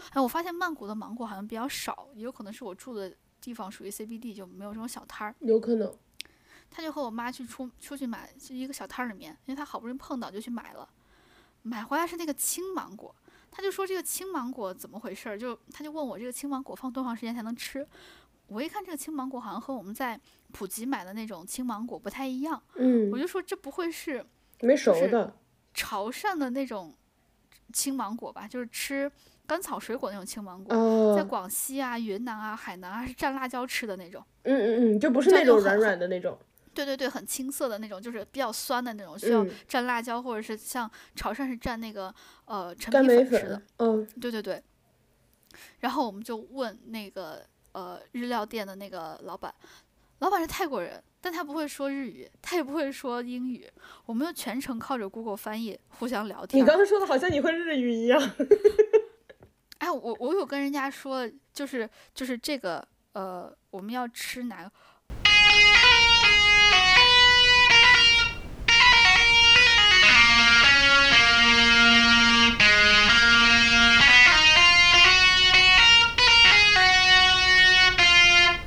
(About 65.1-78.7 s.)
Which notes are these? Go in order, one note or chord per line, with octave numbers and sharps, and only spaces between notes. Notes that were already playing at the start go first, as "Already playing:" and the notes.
G#4
G#4
A#4
B4
A#4
G#4
F#4
B4
A#4
B4
A#4
A#4
B4
A#4
F#4
A#4
B4
A#4
G#4
F#4
G#3
B3
A#3
C#4
A#3
G#3
A#3
C#4
B3
F4
D#4
F4
F4
F#4
F#4
A#4
B4
A#4
F#4
G#4
F#4
F4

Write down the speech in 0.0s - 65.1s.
哎，我发现曼谷的芒果好像比较少，也有可能是我住的 地方属于 CBD，就没有这种小摊儿。有可能。他就和我妈去出出去买，去一个小摊儿里面，因为他好不容易碰到，就去买了。买回来是那个青芒果，他就说这个青芒果怎么回事儿？就他就问我这个青芒果放多长时间才能吃？我一看这个青芒果好像和我们在普吉买的那种青芒果不太一样，嗯我，就说这不会是没熟是的，潮汕的那种青芒果吧？就是吃甘草水果那种青芒果，在哦，广西啊、云南啊、海南啊是蘸辣椒吃的那种。嗯嗯嗯，就不是那种软软的那种，对对对，很青涩的那种，就是比较酸的那种，需要嗯，蘸辣椒，或者是像潮汕是蘸那个呃陈皮粉吃的。，嗯对对对。然后我们就问那个呃日料店的那个老板，老板是泰国人，但他不会说日语，他也不会说英语，我们就全程靠着 Google 翻译互相聊天儿。你刚刚说的好像你会日语一样，哎，我我有跟人家说，就是就是这个呃，我们要吃哪